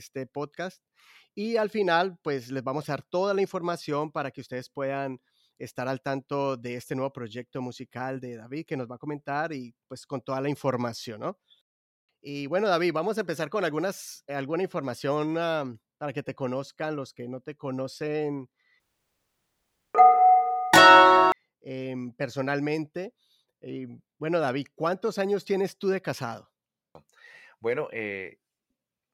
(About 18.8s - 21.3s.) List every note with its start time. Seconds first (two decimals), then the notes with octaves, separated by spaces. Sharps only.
19.95 A4 A#4 F#5
20.73 E4 F#4 C#5 E5 A#5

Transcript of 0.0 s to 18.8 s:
este podcast. Y al final, pues les vamos a dar toda la información para que ustedes puedan estar al tanto de este nuevo proyecto musical de David que nos va a comentar y pues con toda la información, ¿no? Y bueno, David, vamos a empezar con algunas, alguna información ah, para que te conozcan los que no te conocen